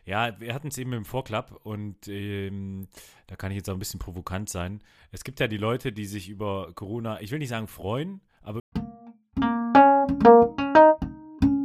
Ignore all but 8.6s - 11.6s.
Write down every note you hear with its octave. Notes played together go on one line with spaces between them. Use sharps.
A#3
C#4
A#3
C#4
C#4
G#3
A#3
D#4
C#4
D#4
D#4
C#4